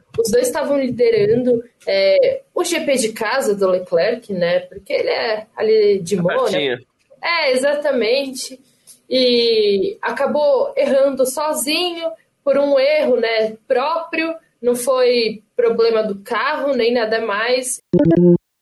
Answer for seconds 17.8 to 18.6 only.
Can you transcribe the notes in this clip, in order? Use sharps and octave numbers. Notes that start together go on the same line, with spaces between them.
F3
D4
E3
E4
F3